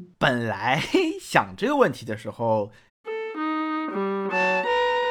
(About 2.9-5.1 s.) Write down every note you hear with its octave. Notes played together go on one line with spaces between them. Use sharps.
A4
D#4
G3
F#3 A5
B4 A#5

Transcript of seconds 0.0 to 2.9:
本来想这个问题的时候？